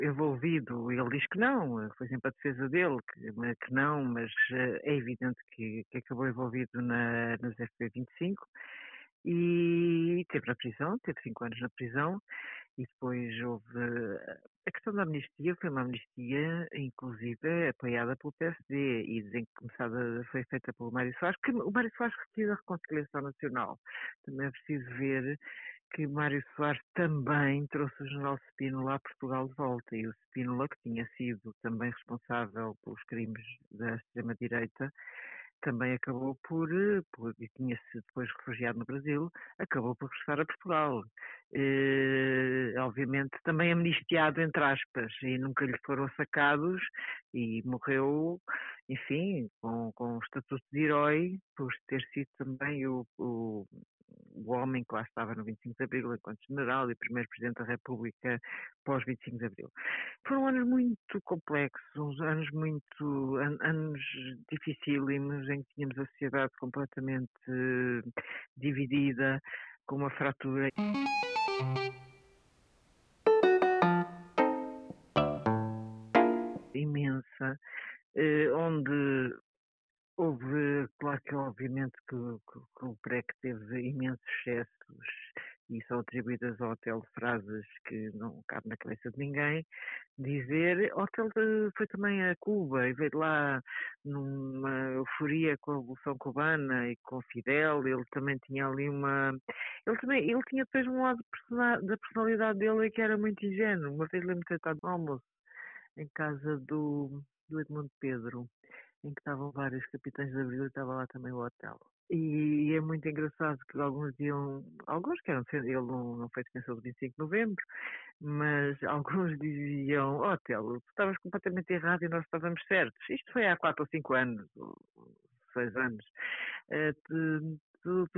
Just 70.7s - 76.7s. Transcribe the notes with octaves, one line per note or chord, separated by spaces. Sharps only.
G#3
C#4
G#5
B4
A5
G4
C3
G4
A4
F#4
F#4
F3
C4 D#4 A4 D#5
D2 D5 E5
A2
A#3 D4 E4 F4 G#4